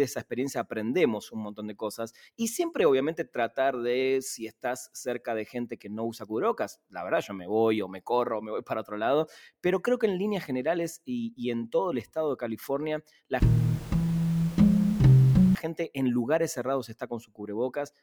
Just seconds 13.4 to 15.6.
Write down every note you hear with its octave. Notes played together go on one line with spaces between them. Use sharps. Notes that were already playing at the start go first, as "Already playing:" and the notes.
A#2 D#3
E3
F3 G#3
C3 D#4
F#3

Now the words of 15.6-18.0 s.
gente en lugares cerrados está con su cubrebocas.